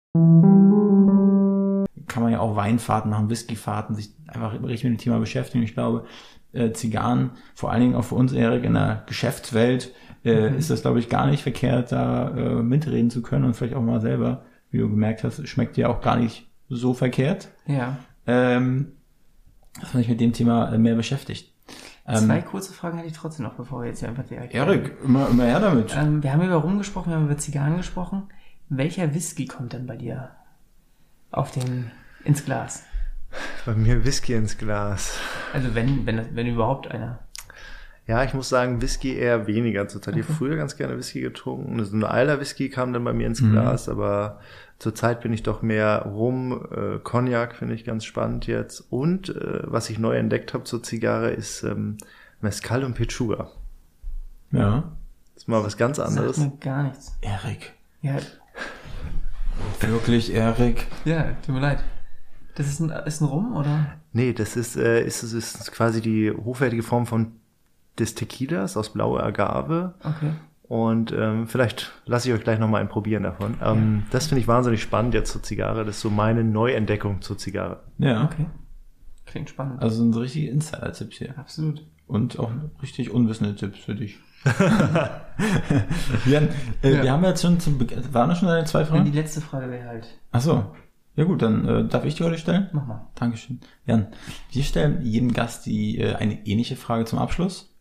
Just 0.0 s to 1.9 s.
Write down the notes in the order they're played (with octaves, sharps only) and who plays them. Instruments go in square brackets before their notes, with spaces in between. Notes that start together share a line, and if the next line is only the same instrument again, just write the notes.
[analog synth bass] E3
G3
G#3
G3
G3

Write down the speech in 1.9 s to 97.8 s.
kann man ja auch Weinfahrten machen, Whiskyfahrten, sich einfach richtig mit dem Thema beschäftigen. Ich glaube, äh, Zigarren, vor allen Dingen auch für uns, Erik, in der Geschäftswelt, äh, ist das, glaube ich, gar nicht verkehrt, da äh, mitreden zu können und vielleicht auch mal selber, wie du gemerkt hast, schmeckt dir auch gar nicht so verkehrt, Ja. ähm, dass man sich mit dem Thema äh, mehr beschäftigt. Zwei Ähm, kurze Fragen hätte ich trotzdem noch, bevor wir jetzt hier einfach direkt. Erik, immer, immer her damit. Ähm, wir haben über Rum gesprochen, wir haben über Zigarren gesprochen. Welcher Whisky kommt denn bei dir auf den, ins Glas? Bei mir Whisky ins Glas. Also wenn, wenn, wenn überhaupt einer. Ja, ich muss sagen, Whisky eher weniger zurzeit. Ich habe früher ganz gerne Whisky getrunken. So ein alter Whisky kam dann bei mir ins Glas, aber zurzeit bin ich doch mehr Rum, äh, Cognac finde ich ganz spannend jetzt. Und äh, was ich neu entdeckt habe zur Zigarre ist ähm, Mezcal und Pechuga. Ja. Das ist mal was ganz anderes. Sagt mir gar nichts. Erik. Ja, Wirklich, Erik. ja, tut mir leid. Das ist ein, ist ein Rum, oder? Nee, das ist, äh, ist, ist, ist quasi die hochwertige Form von des Tequilas aus blauer Agave. Okay. Und ähm, vielleicht lasse ich euch gleich nochmal ein Probieren davon. Ähm, Das finde ich wahnsinnig spannend jetzt zur Zigarre. Das ist so meine Neuentdeckung zur Zigarre. Ja. Okay. Klingt spannend. Also sind so richtige Insider-Tipps hier. Absolut. Und auch richtig unwissende Tipps für dich. Jan, äh, Ja. wir haben jetzt schon zum Be waren das schon deine zwei Und die Fragen? letzte Frage wäre halt, Ach so. Ja gut, dann äh, darf ich die heute stellen? mach mal. Dankeschön. Jan, wir stellen jedem Gast die äh, eine ähnliche Frage zum Abschluss.